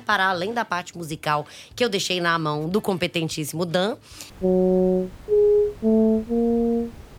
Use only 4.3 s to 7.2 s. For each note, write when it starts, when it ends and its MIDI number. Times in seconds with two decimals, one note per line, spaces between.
4.43 5.03 54
5.30 5.67 68
5.83 6.19 57
6.30 6.85 58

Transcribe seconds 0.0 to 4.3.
Para além da parte musical, que eu deixei na mão do competentíssimo Dan.